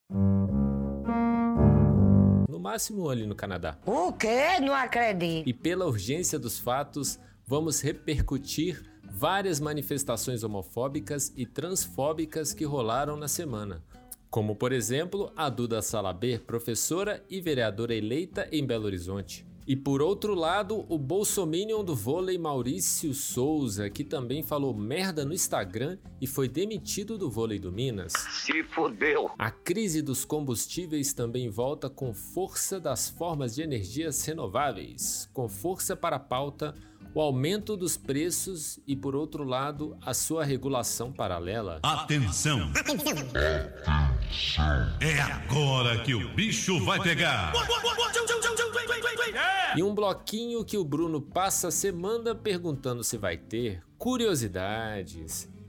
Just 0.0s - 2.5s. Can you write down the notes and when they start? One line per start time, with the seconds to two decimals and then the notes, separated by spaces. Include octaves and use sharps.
0.11 G2
0.50 C#2
1.06 A#3
1.56 D2 G#2
1.91 G1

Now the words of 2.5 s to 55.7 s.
no máximo ali no Canadá. O quê? Não acredito. E pela urgência dos fatos, vamos repercutir várias manifestações homofóbicas e transfóbicas que rolaram na semana. Como, por exemplo, a Duda Salaber, professora e vereadora eleita em Belo Horizonte. E por outro lado, o bolsominion do vôlei Maurício Souza, que também falou merda no Instagram e foi demitido do vôlei do Minas. Se fodeu! A crise dos combustíveis também volta com força das formas de energias renováveis, com força para a pauta o aumento dos preços e, por outro lado, a sua regulação paralela. Atenção! Atenção! É agora que o bicho vai pegar! E um bloquinho que o Bruno passa a semana perguntando se vai ter curiosidades.